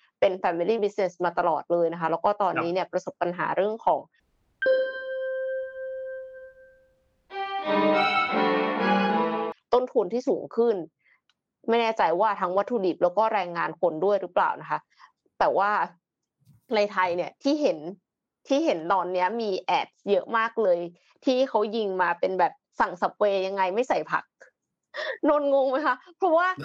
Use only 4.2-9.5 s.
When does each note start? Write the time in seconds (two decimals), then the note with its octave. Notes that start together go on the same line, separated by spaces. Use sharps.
4.62 C5 G6
7.34 G4
7.64 D3 G3 G#3 D#4
7.93 F#5 G5 E6 F6
8.31 F3 G3 A3 D4 F#4
8.77 A#2 F3 G3 G#5 F#6
9.09 E3 A3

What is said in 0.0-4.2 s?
เป็น family business มาตลอดเลยนะคะ แล้วก็ตอนนี้เนี่ยประสบปัญหาเรื่องของ